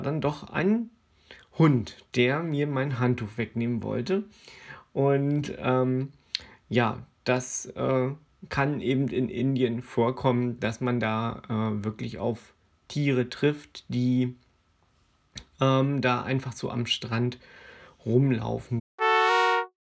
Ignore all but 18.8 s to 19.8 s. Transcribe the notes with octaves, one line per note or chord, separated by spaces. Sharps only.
F#4 A4
A#4